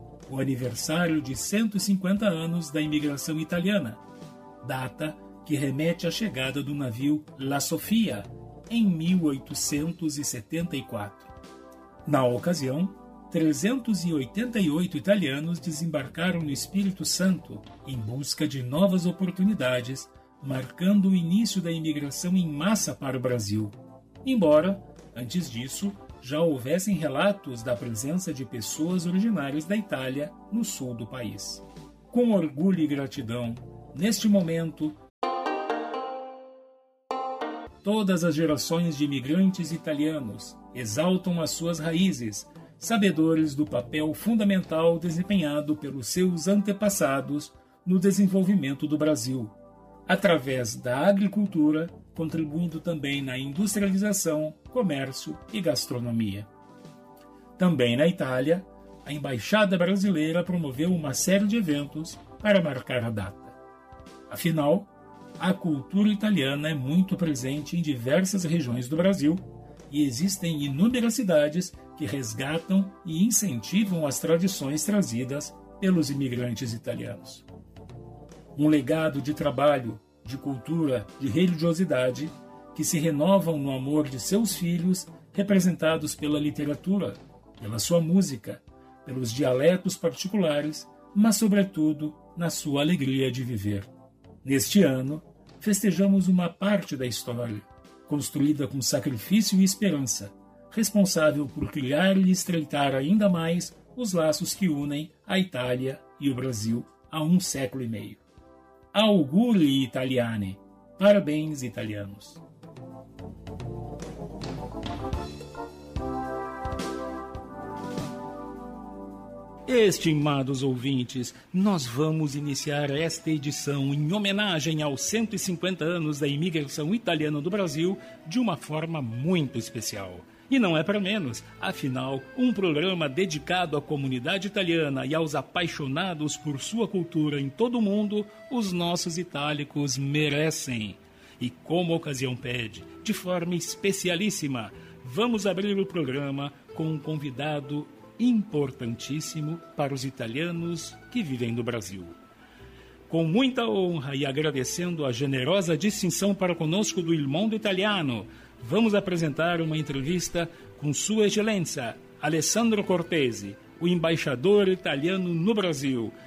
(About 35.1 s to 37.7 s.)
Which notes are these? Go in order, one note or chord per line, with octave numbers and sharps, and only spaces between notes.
C4 F4
D#4 G4
A#3 D#4
C4
C4
A#3 D#4